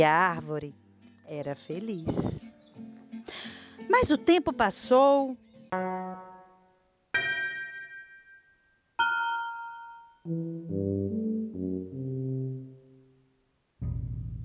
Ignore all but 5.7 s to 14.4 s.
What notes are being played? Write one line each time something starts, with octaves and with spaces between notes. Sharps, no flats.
F#3
G6 A#6 D7
A#5 F6 F#6 G7
E3
G2
A3
F#2
C3
A1 E2 B2